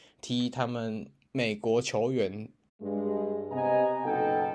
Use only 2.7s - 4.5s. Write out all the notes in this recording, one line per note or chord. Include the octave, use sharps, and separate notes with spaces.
G2 G#3
C3 B3 D#5 G#5 A#5
F#1 B2 D#4 A4 F#5 G5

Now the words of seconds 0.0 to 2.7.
踢他们美国球员